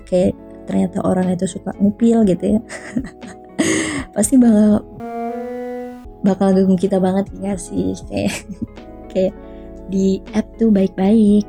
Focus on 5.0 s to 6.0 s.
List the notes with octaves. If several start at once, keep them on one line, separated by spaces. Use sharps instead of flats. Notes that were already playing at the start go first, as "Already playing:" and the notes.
Already playing: A#3
B3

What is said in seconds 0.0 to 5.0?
kayak ternyata orang itu suka ngupil gitu ya. Pasti bakal